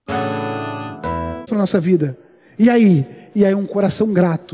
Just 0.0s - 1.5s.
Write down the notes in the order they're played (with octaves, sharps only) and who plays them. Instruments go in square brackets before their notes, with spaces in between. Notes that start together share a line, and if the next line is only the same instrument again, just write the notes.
[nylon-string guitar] A2 [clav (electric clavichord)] C#3 F#5 [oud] E3 F#3 A3 [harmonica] D4 D#6
[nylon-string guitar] E2 [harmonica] E4 [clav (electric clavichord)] B4